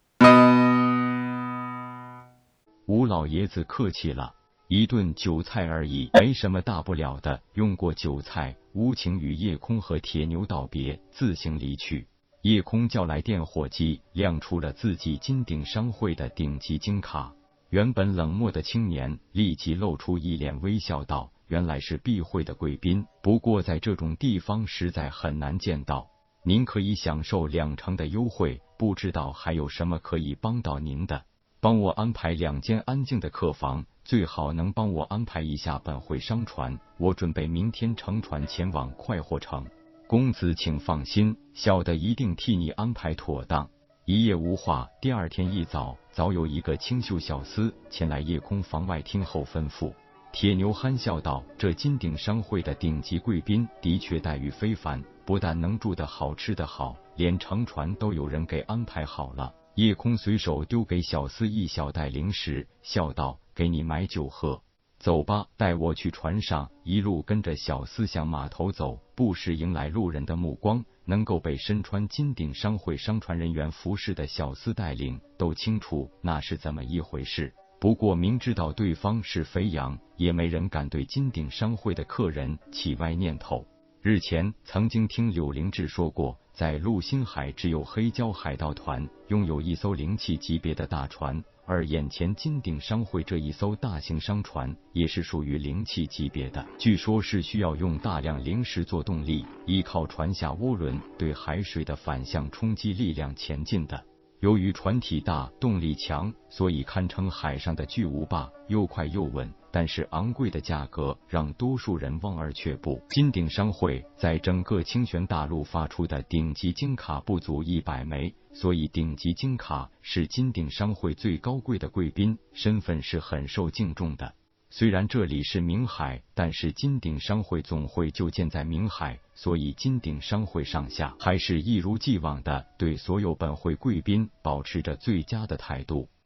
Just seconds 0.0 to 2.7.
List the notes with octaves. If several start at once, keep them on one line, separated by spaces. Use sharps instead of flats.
B2 D#5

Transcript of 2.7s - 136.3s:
吴老爷子客气了，一顿酒菜而已，没什么大不了的。用过酒菜，无情与夜空和铁牛道别，自行离去。夜空叫来电火机，亮出了自己金鼎商会的顶级金卡。原本冷漠的青年立即露出一脸微笑，道。原来是避讳的贵宾，不过在这种地方实在很难见到。您可以享受两成的优惠，不知道还有什么可以帮到您的？帮我安排两间安静的客房，最好能帮我安排一下本会商船，我准备明天乘船前往快活城。公子请放心，小的一定替你安排妥当。一夜无话，第二天一早，早有一个清秀小厮前来夜空房外听候吩咐。铁牛憨笑道：“这金鼎商会的顶级贵宾的确待遇非凡，不但能住的好、吃的好，连乘船都有人给安排好了。”夜空随手丢给小厮一小袋零食，笑道：“给你买酒喝，走吧，带我去船上。”一路跟着小厮向码头走，不时迎来路人的目光。能够被身穿金鼎商会商船人员服饰的小厮带领，都清楚那是怎么一回事。不过明知道对方是肥羊，也没人敢对金鼎商会的客人起歪念头。日前曾经听柳灵志说过，在陆星海只有黑蛟海盗团拥有一艘灵气级别的大船，而眼前金鼎商会这一艘大型商船也是属于灵气级别的，据说是需要用大量灵石做动力，依靠船下涡轮对海水的反向冲击力量前进的。由于船体大、动力强，所以堪称海上的巨无霸，又快又稳。但是昂贵的价格让多数人望而却步。金鼎商会在整个清玄大陆发出的顶级金卡不足一百枚，所以顶级金卡是金鼎商会最高贵的贵宾，身份是很受敬重的。虽然这里是明海，但是金鼎商会总会就建在明海，所以金鼎商会上下还是一如既往的对所有本会贵宾保持着最佳的态度。